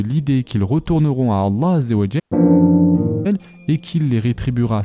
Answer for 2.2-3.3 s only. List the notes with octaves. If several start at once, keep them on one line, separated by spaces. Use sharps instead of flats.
F#2 E3 F3 A#3 D4
A2 D#3